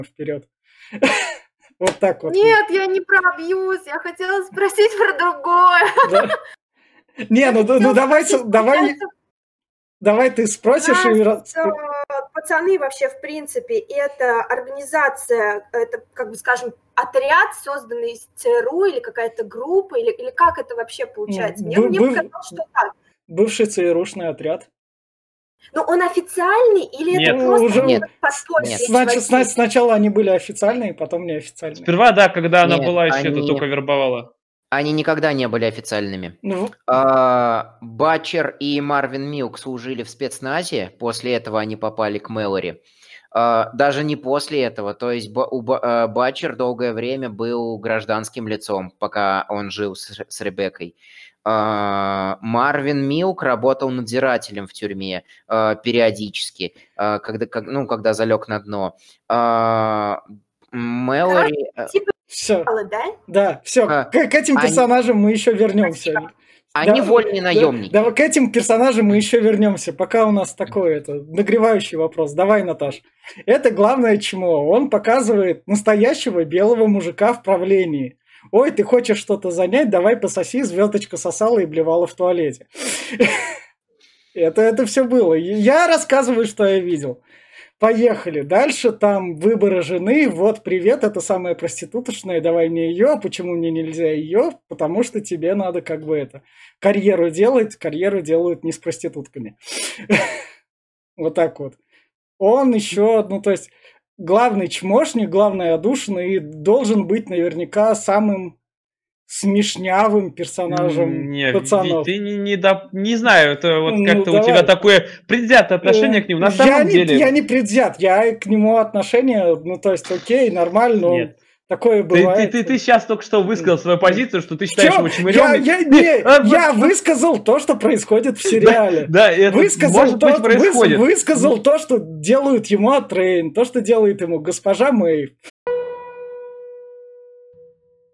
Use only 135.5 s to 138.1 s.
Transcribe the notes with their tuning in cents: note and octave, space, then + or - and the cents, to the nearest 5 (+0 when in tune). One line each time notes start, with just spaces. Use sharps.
B4 -15